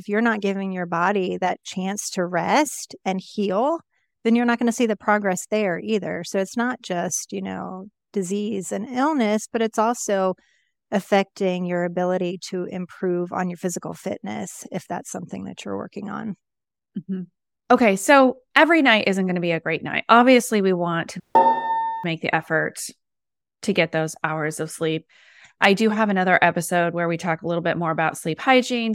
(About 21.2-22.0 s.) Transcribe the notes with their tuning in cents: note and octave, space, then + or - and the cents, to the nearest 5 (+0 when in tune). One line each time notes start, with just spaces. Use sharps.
A5 +45